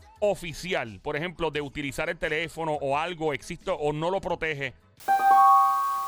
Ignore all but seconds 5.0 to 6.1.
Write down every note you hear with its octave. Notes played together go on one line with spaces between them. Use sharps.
G5
D#6
C#6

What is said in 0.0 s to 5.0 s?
oficial, por ejemplo, de utilizar el teléfono o algo, existe o no lo protege,